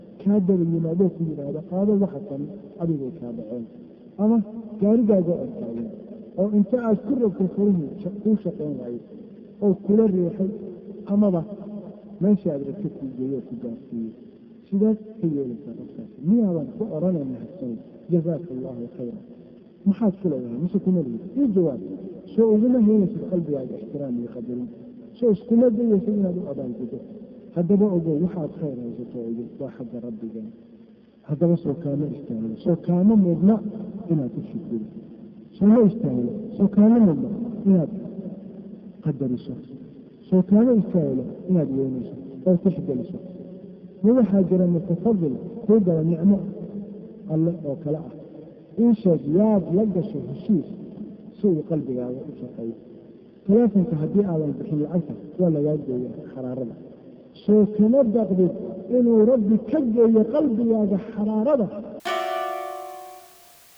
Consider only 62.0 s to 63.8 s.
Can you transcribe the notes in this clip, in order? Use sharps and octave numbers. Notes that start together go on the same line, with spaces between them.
F4 F#4 D5 E5